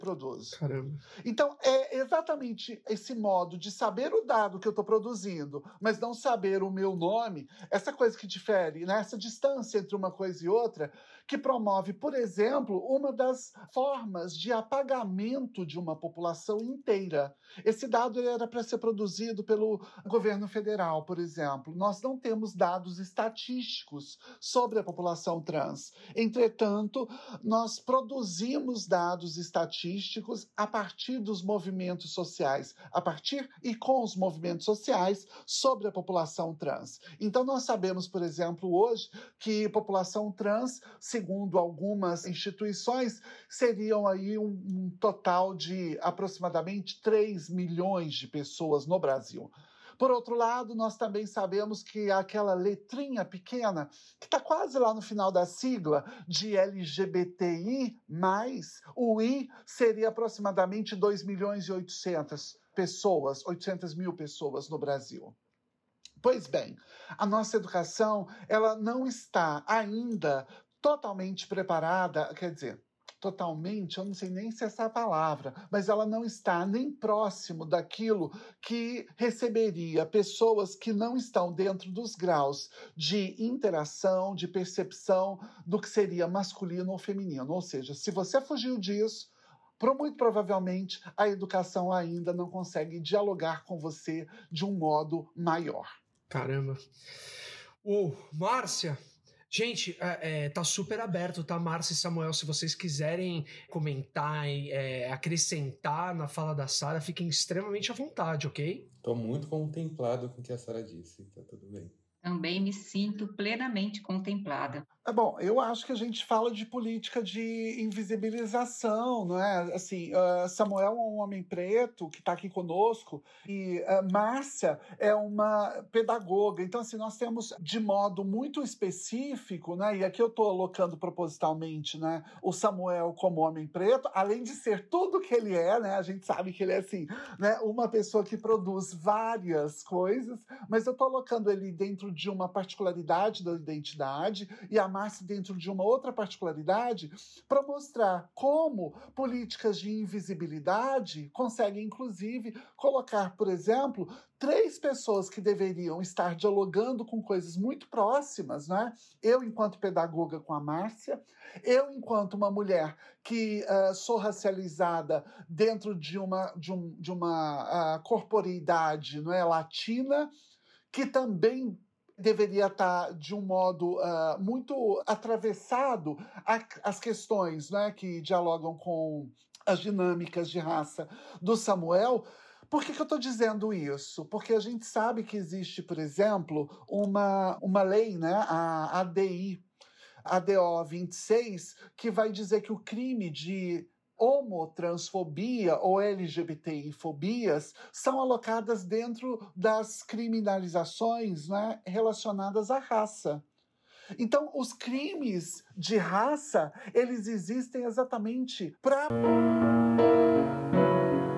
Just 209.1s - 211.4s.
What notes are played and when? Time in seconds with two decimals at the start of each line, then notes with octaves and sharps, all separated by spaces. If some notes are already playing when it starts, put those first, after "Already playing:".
Already playing: A#2
209.24 A#3 E4 A#4
209.62 A#2
209.98 A#3 E4 A#4
210.36 C#3
210.73 F#3 C#4 E4 B4
211.11 C#3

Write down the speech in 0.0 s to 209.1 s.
produzo. Caramba. Então, é exatamente esse modo de saber o dado que eu estou produzindo, mas não saber o meu nome, essa coisa que difere, né? essa distância entre uma coisa e outra, que promove, por exemplo, uma das formas de apagamento de uma população inteira. Esse dado era para ser produzido pelo governo federal, por exemplo. Nós não temos dados estatísticos sobre a população trans. Entretanto, nós produzimos conseguimos dados estatísticos a partir dos movimentos sociais, a partir e com os movimentos sociais sobre a população trans. Então, nós sabemos, por exemplo, hoje, que população trans, segundo algumas instituições, seriam aí um, um total de aproximadamente 3 milhões de pessoas no Brasil. Por outro lado, nós também sabemos que aquela letrinha pequena, que está quase lá no final da sigla de LGBTI, o I seria aproximadamente 2 milhões e 800 pessoas, 800 mil pessoas no Brasil. Pois bem, a nossa educação ela não está ainda totalmente preparada, quer dizer, totalmente, eu não sei nem se é essa palavra, mas ela não está nem próximo daquilo que receberia pessoas que não estão dentro dos graus de interação, de percepção do que seria masculino ou feminino. Ou seja, se você fugiu disso, muito provavelmente a educação ainda não consegue dialogar com você de um modo maior. Caramba. Ô, Márcia, Gente, é, é, tá super aberto, tá, Márcia e Samuel? Se vocês quiserem comentar é, acrescentar na fala da Sara, fiquem extremamente à vontade, ok? Tô muito contemplado com o que a Sara disse, tá tudo bem. Também me sinto plenamente contemplada. É bom, eu acho que a gente fala de política de invisibilização, não é? Assim, uh, Samuel é um homem preto que está aqui conosco e uh, Márcia é uma pedagoga. Então, assim, nós temos de modo muito específico, né? E aqui eu estou alocando propositalmente, né? O Samuel como homem preto, além de ser tudo que ele é, né? A gente sabe que ele é assim, né? Uma pessoa que produz várias coisas, mas eu estou alocando ele dentro de uma particularidade da identidade e a se dentro de uma outra particularidade para mostrar como políticas de invisibilidade conseguem, inclusive, colocar, por exemplo, três pessoas que deveriam estar dialogando com coisas muito próximas, né? Eu, enquanto pedagoga com a Márcia, eu, enquanto uma mulher que uh, sou racializada dentro de uma, de um, de uma uh, corporeidade não é, latina, que também deveria estar de um modo uh, muito atravessado as questões né, que dialogam com as dinâmicas de raça do Samuel. Por que, que eu estou dizendo isso? Porque a gente sabe que existe, por exemplo, uma, uma lei, né, a ADI, ADO 26, que vai dizer que o crime de homotransfobia ou LGBTI-fobias são alocadas dentro das criminalizações né, relacionadas à raça. Então, os crimes de raça, eles existem exatamente para